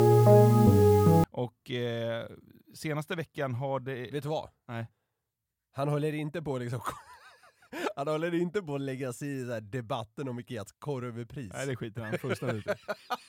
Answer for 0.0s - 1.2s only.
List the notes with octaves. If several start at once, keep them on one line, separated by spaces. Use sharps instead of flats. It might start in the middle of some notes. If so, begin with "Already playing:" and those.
Already playing: A#2 G#4
G#3
G2
E3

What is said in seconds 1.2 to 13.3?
Och eh, senaste veckan har det... Vet du vad? Nej. Han håller inte på liksom Han håller inte på att lägga sig i debatten om Ikeas korvpris. Nej, det skiter han fullständigt i.